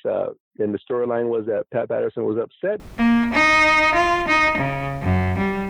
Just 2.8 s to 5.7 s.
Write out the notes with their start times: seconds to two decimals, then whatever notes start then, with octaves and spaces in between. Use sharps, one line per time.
2.98 A#3
3.33 D#4
3.94 F4
4.28 D#4
4.57 C#3
5.01 F#2
5.38 G3